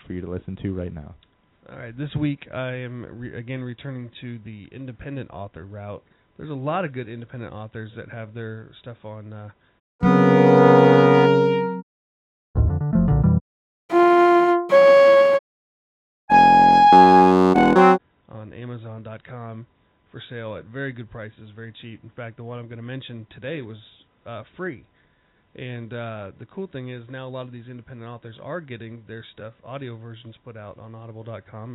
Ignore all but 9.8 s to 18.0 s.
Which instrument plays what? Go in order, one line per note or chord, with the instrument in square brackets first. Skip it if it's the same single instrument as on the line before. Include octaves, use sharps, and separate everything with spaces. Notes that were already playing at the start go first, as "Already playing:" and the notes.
[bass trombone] C#3 [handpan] F#3 C4 [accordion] B3 [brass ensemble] A#4
[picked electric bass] A1 D2 G#2
F2 D3
D3
F#1 F3 A3
B1 A#2 D3
F2 B2 E3 G3
[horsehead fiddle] F4
C#5
[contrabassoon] F1 [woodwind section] G#5
[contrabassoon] F#2
[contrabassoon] E1 [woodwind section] G2 G#3 F#5
[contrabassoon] F#3 [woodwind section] C4